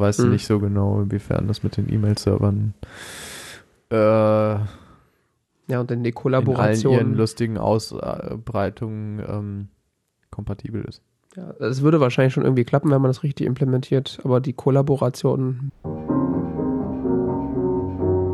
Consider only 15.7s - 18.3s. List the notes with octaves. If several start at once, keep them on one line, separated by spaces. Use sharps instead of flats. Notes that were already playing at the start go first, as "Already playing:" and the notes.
D#2
C#3 F3 C4 D#4
D#2
D#3 G#3 C4
C2
C3 F#3 A#3
C#2
C3 F#3
F#1
F#2 D#3 F#3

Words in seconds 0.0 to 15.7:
Weißt du Mhm. nicht so genau, inwiefern das mit den E-Mail-Servern äh, Ja, und dann die in allen ihren Kollaboration. lustigen Ausbreitungen ähm, kompatibel ist. Ja, es würde wahrscheinlich schon irgendwie klappen, wenn man das richtig implementiert, aber die Kollaborationen